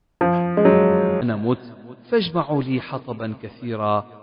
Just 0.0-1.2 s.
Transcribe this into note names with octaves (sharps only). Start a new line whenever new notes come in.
F3
G#3
F#3